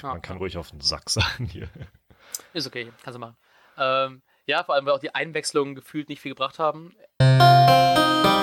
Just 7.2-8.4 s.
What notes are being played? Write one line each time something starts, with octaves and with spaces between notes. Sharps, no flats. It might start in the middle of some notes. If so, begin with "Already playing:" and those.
Already playing: C3
F4
C4
D#4
G3